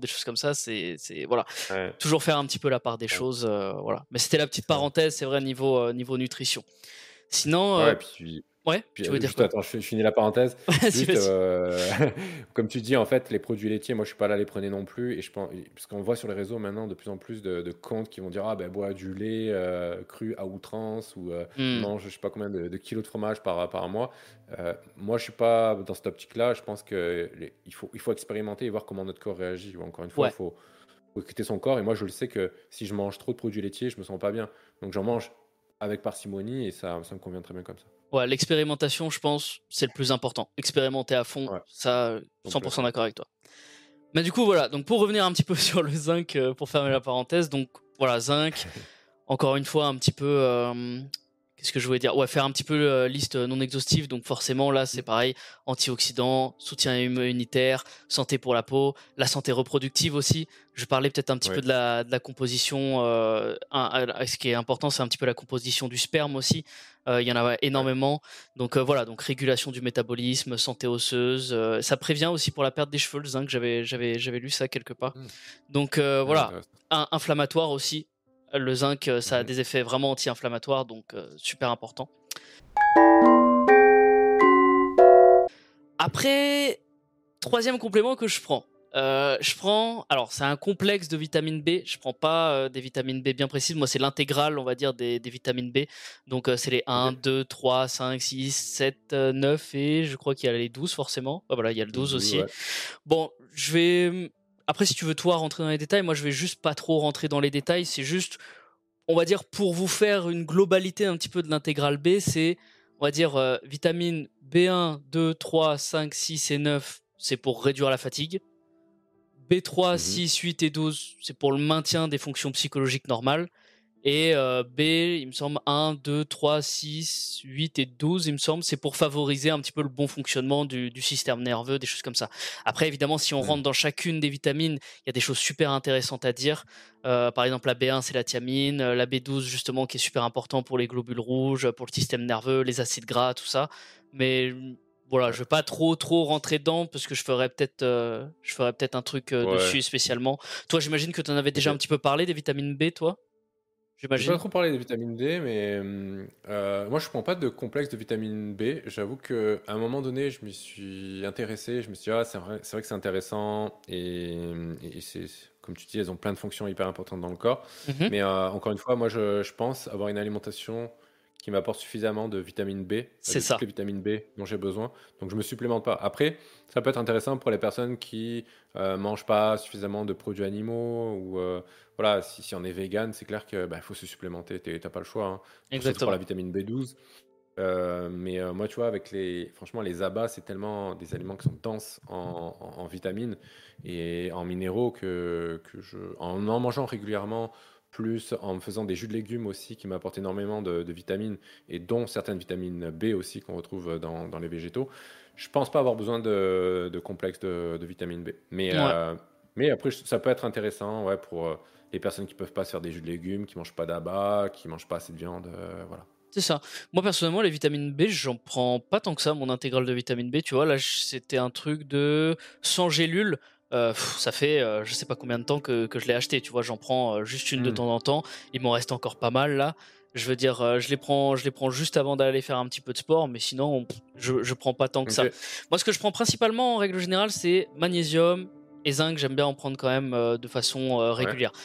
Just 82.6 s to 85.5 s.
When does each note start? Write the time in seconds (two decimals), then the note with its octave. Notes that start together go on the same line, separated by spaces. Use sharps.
82.77 G#5 G#6
82.96 E4 A4 D5 G5 B5 A#6
83.22 B3 D5 C6
83.67 C4 G#4 G5 G6 A#6 D7
84.40 C#4 F#4 C6 B6
84.98 F#4 B4 C#5 E5 F5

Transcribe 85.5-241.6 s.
Après, troisième complément que je prends. Euh, je prends, alors c'est un complexe de vitamine B. Je prends pas euh, des vitamines B bien précises. Moi, c'est l'intégrale, on va dire, des, des vitamines B. Donc, euh, c'est les 1, 2, 3, 5, 6, 7, 9 et je crois qu'il y a les 12 forcément. Ah, voilà, il y a le 12 aussi. Bon, je vais. Après, si tu veux toi rentrer dans les détails, moi je vais juste pas trop rentrer dans les détails. C'est juste, on va dire, pour vous faire une globalité un petit peu de l'intégrale B, c'est, on va dire, vitamine B1, 2, 3, 5, 6 et 9, c'est pour réduire la fatigue. B3, 6, 8 et 12, c'est pour le maintien des fonctions psychologiques normales. Et euh, B, il me semble 1, 2, 3, 6, 8 et 12, il me semble, c'est pour favoriser un petit peu le bon fonctionnement du, du système nerveux, des choses comme ça. Après, évidemment, si on rentre dans chacune des vitamines, il y a des choses super intéressantes à dire. Euh, par exemple, la B1, c'est la thiamine, la B12, justement, qui est super important pour les globules rouges, pour le système nerveux, les acides gras, tout ça. Mais voilà, je vais pas trop trop rentrer dedans parce que je ferais peut-être euh, je ferais peut-être un truc euh, dessus spécialement. Toi, j'imagine que tu en avais déjà un petit peu parlé des vitamines B, toi? J'imagine. pas trop parlé des vitamines D, mais euh, moi je prends pas de complexe de vitamine B. J'avoue que à un moment donné, je me suis intéressé, je me suis dit ah c'est vrai, c'est vrai que c'est intéressant et, c'est comme tu dis, elles ont plein de fonctions hyper importantes dans le corps. Mhm. Mais encore une fois, moi je, je pense avoir une alimentation qui m'apporte suffisamment de vitamine B, c'est ça, les vitamines B dont j'ai besoin. Donc je me supplémente pas. Après, ça peut être intéressant pour les personnes qui euh, mangent pas suffisamment de produits animaux ou euh, voilà, si, si, on est vegan, c'est clair que bah, faut se supplémenter. T'as pas le choix. Hein. Exactement. Pour la vitamine B12. Euh, mais euh, moi, tu vois, avec les, franchement, les abats, c'est tellement des aliments qui sont denses en, en, en vitamines et en minéraux que, que je, en en mangeant régulièrement, plus en me faisant des jus de légumes aussi qui m'apportent énormément de, vitamines et dont certaines vitamines B aussi qu'on retrouve dans, les végétaux. Je pense pas avoir besoin de, de complexe de, vitamine B. Mais, euh, mais après, ça peut être intéressant ouais, pour euh, les personnes qui peuvent pas se faire des jus de légumes, qui mangent pas d'abat, qui mangent pas assez de viande. Euh, voilà. C'est ça. Moi personnellement, les vitamines B, j'en prends pas tant que ça, mon intégrale de vitamine B. Tu vois, là, c'était un truc de 100 gélules. Euh, ça fait euh, je sais pas combien de temps que, que je l'ai acheté. Tu vois, j'en prends euh, juste une de hmm. temps en temps. Il m'en reste encore pas mal là. Je veux dire, je les prends, je les prends juste avant d'aller faire un petit peu de sport, mais sinon, je, je prends pas tant que ça. Moi, ce que je prends principalement en règle générale, c'est magnésium, et zinc, j'aime bien en prendre quand même de façon régulière.